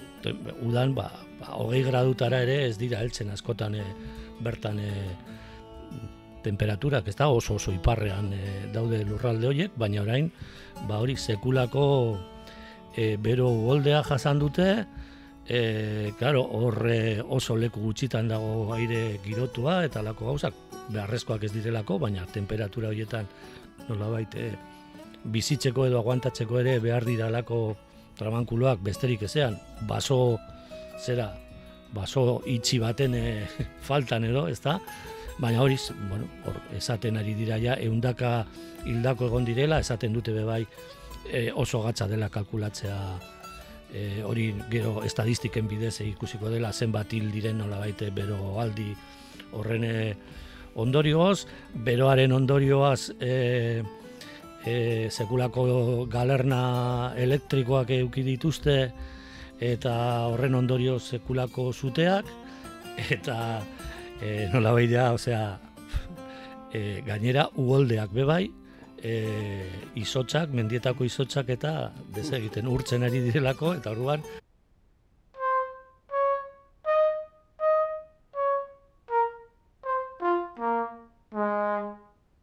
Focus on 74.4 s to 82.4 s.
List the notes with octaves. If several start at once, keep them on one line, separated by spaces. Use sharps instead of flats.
C5
C#5
D#5
D#5
C#5
A#4
C5
F4
A#3
G#3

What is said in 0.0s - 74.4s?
udan ba, ba, hogei gradutara ere ez dira heltzen askotan e, bertan e, temperaturak ez da oso oso iparrean e, daude lurralde horiek, baina orain ba hori sekulako e, bero goldea jasan dute, e, claro, hor oso leku gutxitan dago aire girotua eta lako gauzak beharrezkoak ez direlako, baina temperatura horietan nolabait e, bizitzeko edo aguantatzeko ere behar diralako trabankuloak besterik ezean, baso zera, baso itxi baten e, faltan edo, ez da? Baina horiz, bueno, hor, esaten ari dira ja, eundaka hildako egon direla, esaten dute bebai e, oso gatza dela kalkulatzea e, hori gero estadistiken bidez ikusiko dela zenbat hil diren nola baite bero aldi horren e, ondorioz, beroaren ondorioaz e, e, sekulako galerna elektrikoak euki dituzte eta horren ondorio sekulako zuteak eta e, nola da, osea, e, gainera ugoldeak bebai, e, izotzak, mendietako izotzak eta desegiten urtzen ari direlako, eta orduan